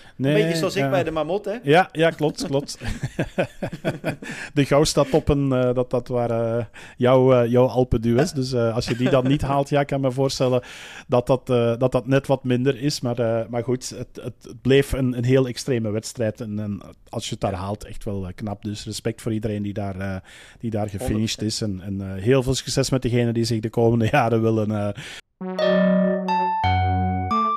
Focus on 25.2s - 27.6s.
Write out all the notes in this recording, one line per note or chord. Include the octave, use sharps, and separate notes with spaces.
F#3
D5 D#5
A5
F#2 F#5
A3 D6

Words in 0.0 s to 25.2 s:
Nee, een beetje zoals ik bij de Marmot, hè? Ja, ja klopt, klopt. de gauw staat op een, uh, dat, dat waren uh, jouw, uh, jouw Alpenduels. Dus als je die dan niet haalt, ja, ik kan me voorstellen dat dat, dat, dat net wat minder is. Maar, maar goed, het, het, bleef een, een heel extreme wedstrijd. En, en als je het daar haalt, echt wel knap. Dus respect voor iedereen die daar, die daar gefinished is. En, en heel veel succes met degenen die zich de komende jaren willen